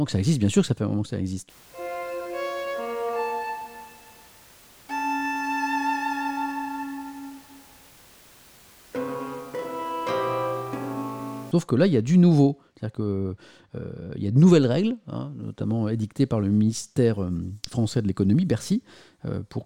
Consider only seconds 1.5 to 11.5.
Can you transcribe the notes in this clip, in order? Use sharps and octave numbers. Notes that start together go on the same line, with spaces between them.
F4 C5
C#5
A#3
A5
C#4 A5
C#3 C4 B4
E4 B4 E5
B2 G4 C5 D#5 F5
A3 C#4